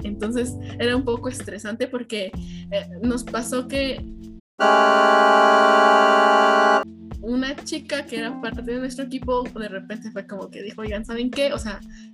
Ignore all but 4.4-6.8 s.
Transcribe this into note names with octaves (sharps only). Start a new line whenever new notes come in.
G#3 A3 C#4 G4 F6 F#6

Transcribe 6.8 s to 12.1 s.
una chica que era parte de nuestro equipo de repente fue como que dijo, oigan, ¿saben qué? O sea,